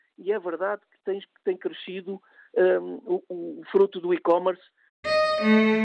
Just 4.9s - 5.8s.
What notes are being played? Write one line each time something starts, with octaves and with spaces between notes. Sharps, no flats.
D#5
A3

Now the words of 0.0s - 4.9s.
e é verdade que tem, tem crescido um, o, o, fruto do e-commerce